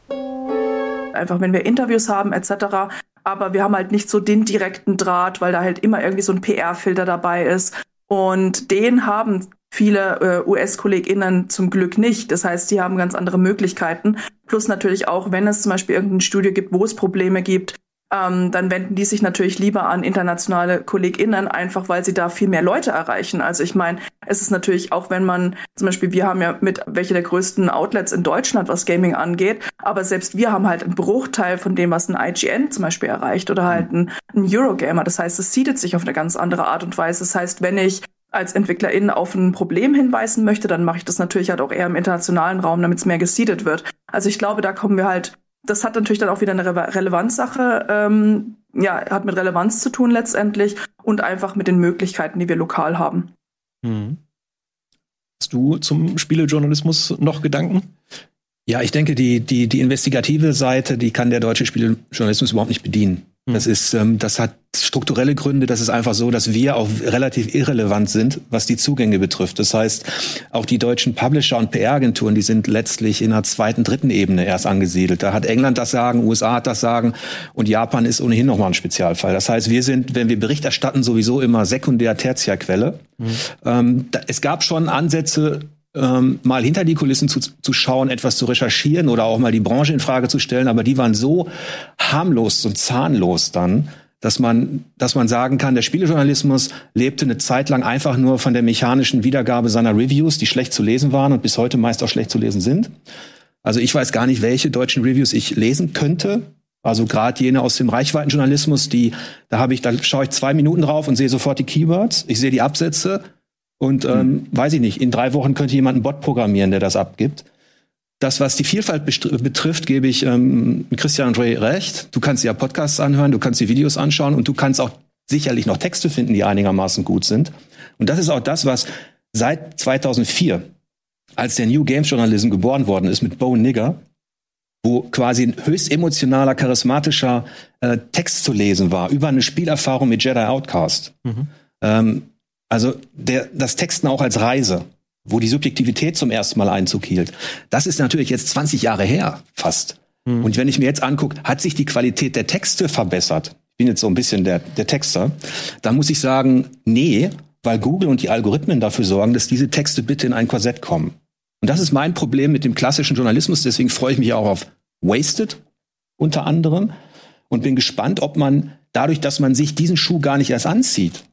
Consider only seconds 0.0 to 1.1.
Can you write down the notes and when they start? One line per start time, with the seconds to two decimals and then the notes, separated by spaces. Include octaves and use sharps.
0.11 C4 C#5
0.49 C#4 G#4 A4 C#5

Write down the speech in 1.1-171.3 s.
einfach, wenn wir Interviews haben etc. aber wir haben halt nicht so den direkten Draht, weil da halt immer irgendwie so ein PR-Filter dabei ist. Und den haben viele äh, US-KollegInnen zum Glück nicht. Das heißt, die haben ganz andere Möglichkeiten. Plus natürlich auch, wenn es zum Beispiel irgendein Studio gibt, wo es Probleme gibt, ähm, dann wenden die sich natürlich lieber an internationale KollegInnen, einfach weil sie da viel mehr Leute erreichen. Also ich meine, es ist natürlich auch, wenn man, zum Beispiel, wir haben ja mit welche der größten Outlets in Deutschland, was Gaming angeht, aber selbst wir haben halt einen Bruchteil von dem, was ein IGN zum Beispiel erreicht oder halt ein, ein Eurogamer. Das heißt, es siedet sich auf eine ganz andere Art und Weise. Das heißt, wenn ich als Entwicklerin auf ein Problem hinweisen möchte, dann mache ich das natürlich halt auch eher im internationalen Raum, damit es mehr gesiedet wird. Also ich glaube, da kommen wir halt das hat natürlich dann auch wieder eine Re Relevanzsache, ähm, ja, hat mit Relevanz zu tun letztendlich und einfach mit den Möglichkeiten, die wir lokal haben. Mhm. Hast du zum Spielejournalismus noch Gedanken? Ja, ich denke, die, die, die investigative Seite, die kann der deutsche Spielejournalismus überhaupt nicht bedienen. Das hm. ist, ähm, das hat strukturelle Gründe. Das ist einfach so, dass wir auch relativ irrelevant sind, was die Zugänge betrifft. Das heißt, auch die deutschen Publisher und PR-Agenturen, die sind letztlich in einer zweiten, dritten Ebene erst angesiedelt. Da hat England das Sagen, USA hat das Sagen und Japan ist ohnehin nochmal ein Spezialfall. Das heißt, wir sind, wenn wir Bericht erstatten, sowieso immer Sekundär, Tertiärquelle. Mhm. Ähm, da, es gab schon Ansätze, ähm, mal hinter die Kulissen zu, zu schauen, etwas zu recherchieren oder auch mal die Branche in Frage zu stellen, aber die waren so harmlos und zahnlos dann, dass man, dass man sagen kann, der Spielejournalismus lebte eine Zeit lang einfach nur von der mechanischen Wiedergabe seiner Reviews, die schlecht zu lesen waren und bis heute meist auch schlecht zu lesen sind. Also ich weiß gar nicht, welche deutschen Reviews ich lesen könnte. Also gerade jene aus dem Reichweitenjournalismus, die, da habe ich, da schaue ich zwei Minuten drauf und sehe sofort die Keywords, ich sehe die Absätze und ähm, mhm. weiß ich nicht, in drei Wochen könnte jemand einen Bot programmieren, der das abgibt. Das, was die Vielfalt betrifft, gebe ich ähm, Christian und Ray recht. Du kannst ja Podcasts anhören, du kannst die Videos anschauen und du kannst auch sicherlich noch Texte finden, die einigermaßen gut sind. Und das ist auch das, was seit 2004, als der New Games Journalism geboren worden ist mit Bo Nigger, wo quasi ein höchst emotionaler, charismatischer äh, Text zu lesen war über eine Spielerfahrung mit Jedi Outcast. Mhm. Ähm, also der, das Texten auch als Reise, wo die Subjektivität zum ersten Mal Einzug hielt. Das ist natürlich jetzt 20 Jahre her, fast. Mhm. Und wenn ich mir jetzt angucke, hat sich die Qualität der Texte verbessert? Ich bin jetzt so ein bisschen der, der Texter. Da muss ich sagen, nee, weil Google und die Algorithmen dafür sorgen, dass diese Texte bitte in ein Korsett kommen. Und das ist mein Problem mit dem klassischen Journalismus. Deswegen freue ich mich auch auf Wasted unter anderem und bin gespannt, ob man dadurch, dass man sich diesen Schuh gar nicht erst anzieht,